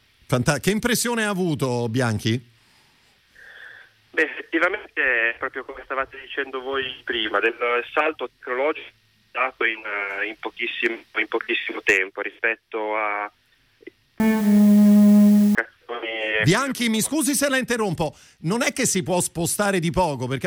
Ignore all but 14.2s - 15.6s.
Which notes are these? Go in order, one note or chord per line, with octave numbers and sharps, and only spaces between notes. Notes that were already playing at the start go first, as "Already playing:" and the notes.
Already playing: A3
G#3